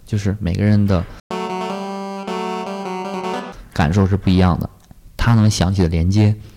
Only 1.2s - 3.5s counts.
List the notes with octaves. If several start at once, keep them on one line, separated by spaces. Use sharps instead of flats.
F#3 A3
F#3
A3
G3
F#3 A3
G3
F#3
G3
F#3
F#3 A3
G3 B3